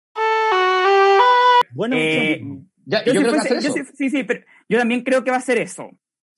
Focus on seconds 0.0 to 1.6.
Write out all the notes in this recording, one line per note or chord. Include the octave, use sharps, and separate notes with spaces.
A4
F#4
G4
B4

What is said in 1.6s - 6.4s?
Bueno, Eh, Ya, yo creo fuese- sí, sí, pero yo también creo que va a ser eso.